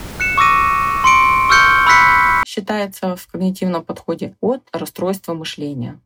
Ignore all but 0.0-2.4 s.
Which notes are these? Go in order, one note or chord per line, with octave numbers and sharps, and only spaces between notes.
F#6 C#7 E7
C#6 D6 E6 A#6 D#7
C6 C#7 D7
C#6 E6 F6 G6 C#7 G7
B5 E6 F#6 B6 C#7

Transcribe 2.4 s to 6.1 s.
считаются в когнитивном подходе от расстройства мышления,